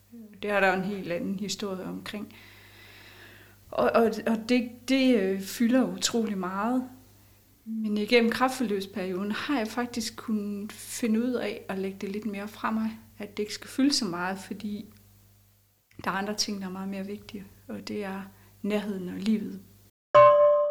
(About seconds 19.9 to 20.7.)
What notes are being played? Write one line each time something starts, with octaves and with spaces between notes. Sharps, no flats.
D5 C6 D#6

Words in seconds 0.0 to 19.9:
Det er der en helt anden historie omkring. Og, og, og det, det øh, fylder utrolig meget. Men igennem kraftforløbsperioden har jeg faktisk kunnet finde ud af at lægge det lidt mere fra mig. At det ikke skal fylde så meget, fordi der er andre ting, der er meget mere vigtige. Og det er nærheden og livet.